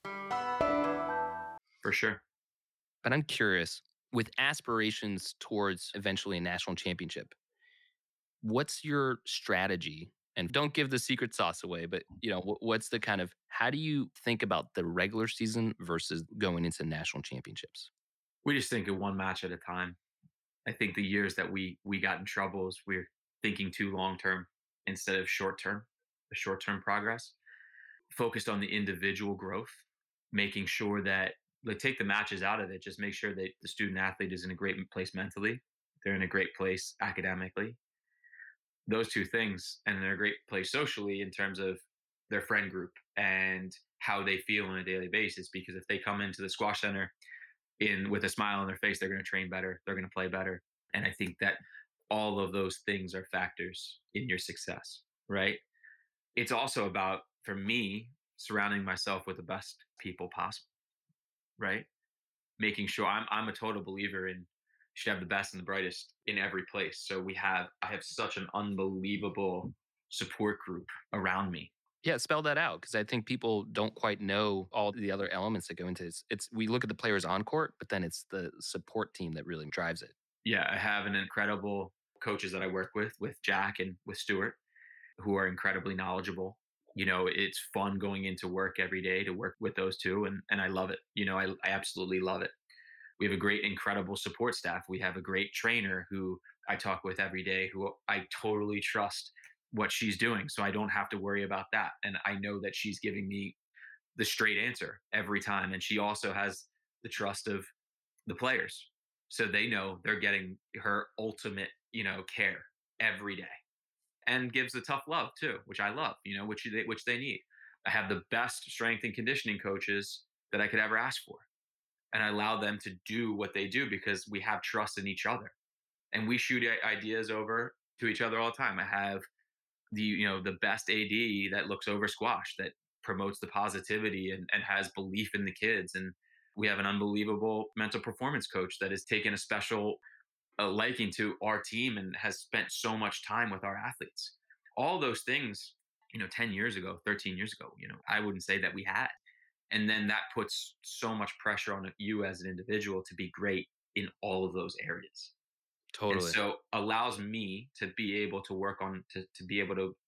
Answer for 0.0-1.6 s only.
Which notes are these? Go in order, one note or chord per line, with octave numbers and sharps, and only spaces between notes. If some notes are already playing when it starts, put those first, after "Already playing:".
G3
B3 F#5 B5 E6
D4 D5 E5
E2 B4 D6 G#6
A5 G6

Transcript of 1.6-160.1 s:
For sure. But I'm curious with aspirations towards eventually a national championship, what's your strategy and don't give the secret sauce away but you know what's the kind of how do you think about the regular season versus going into national championships? We just think of one match at a time. I think the years that we we got in trouble is we're thinking too long term instead of short term the short term progress. Focused on the individual growth making sure that like take the matches out of it. Just make sure that the student athlete is in a great place mentally. They're in a great place academically those two things and they're a great place socially in terms of their friend group and how they feel on a daily basis because if they come into the squash center in with a smile on their face they're going to train better they're going to play better and i think that all of those things are factors in your success right? It's also about for me surrounding myself with the best people possible right? Making sure i'm i'm a total believer in should have the best and the brightest in every place. So we have I have such an unbelievable support group around me. Yeah, spell that out because I think people don't quite know all the other elements that go into it. It's, it's we look at the players on court, but then it's the support team that really drives it. Yeah, I have an incredible coaches that I work with, with Jack and with Stuart, who are incredibly knowledgeable. You know, it's fun going into work every day to work with those two, and and I love it. You know, I I absolutely love it we have a great, incredible support staff. We have a great trainer who I talk with every day, who I totally trust what she's doing. So I don't have to worry about that. And I know that she's giving me the straight answer every time. And she also has the trust of the players. So they know they're getting her ultimate, you know, care every day and gives the tough love too, which I love, you know, which they, which they need. I have the best strength and conditioning coaches that I could ever ask for. And I allow them to do what they do because we have trust in each other. And we shoot ideas over to each other all the time. I have the, you know, the best AD that looks over squash, that promotes the positivity and, and has belief in the kids. And we have an unbelievable mental performance coach that has taken a special uh, liking to our team and has spent so much time with our athletes. All those things, you know, 10 years ago, 13 years ago, you know, I wouldn't say that we had. And then that puts so much pressure on you as an individual to be great in all of those areas. Totally. And so allows me to be able to work on to, to be able to